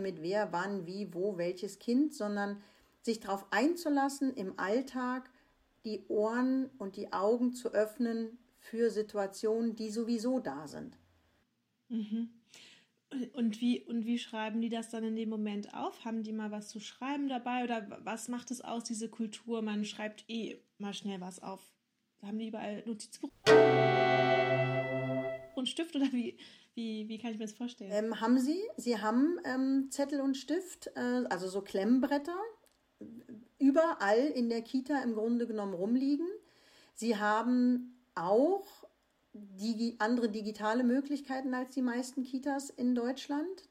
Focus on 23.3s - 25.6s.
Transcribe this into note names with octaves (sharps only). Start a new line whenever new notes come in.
C3 A3 C#4 D#4 F#4 G4 E5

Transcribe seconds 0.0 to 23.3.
mit wer, wann, wie, wo, welches Kind, sondern sich darauf einzulassen, im Alltag die Ohren und die Augen zu öffnen für Situationen, die sowieso da sind. Mhm. Und wie, und wie schreiben die das dann in dem Moment auf? Haben die mal was zu schreiben dabei? Oder was macht es aus, diese Kultur? Man schreibt eh mal schnell was auf. Haben die überall Notizbuch